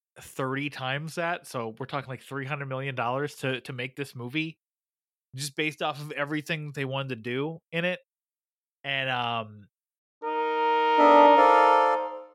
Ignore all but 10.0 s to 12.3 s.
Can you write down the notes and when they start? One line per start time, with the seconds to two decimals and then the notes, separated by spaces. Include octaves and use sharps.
10.24 D#4 A#4
10.99 B3 D4 A4 E5
11.37 A4 C5 D5 F5